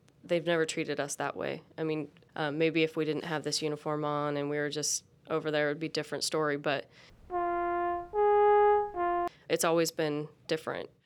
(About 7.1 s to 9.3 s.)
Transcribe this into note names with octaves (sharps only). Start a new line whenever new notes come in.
F4
G#4
F4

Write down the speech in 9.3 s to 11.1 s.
it's always been different.